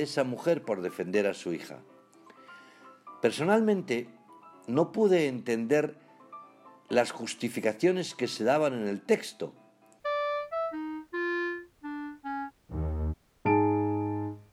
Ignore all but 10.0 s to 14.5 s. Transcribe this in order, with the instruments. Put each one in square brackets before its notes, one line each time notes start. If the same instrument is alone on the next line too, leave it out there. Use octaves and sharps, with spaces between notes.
[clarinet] D5
E5
D#4
F4
D4
C#4
[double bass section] D#2
[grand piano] G#2 G#4 A5 D7